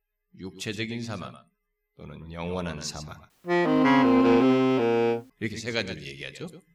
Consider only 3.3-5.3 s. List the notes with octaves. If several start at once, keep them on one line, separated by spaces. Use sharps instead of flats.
F3
D#3 C4
C#3
A#2
A#2
C3
A#2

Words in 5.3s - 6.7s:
이렇게 세 가지를 얘기하죠.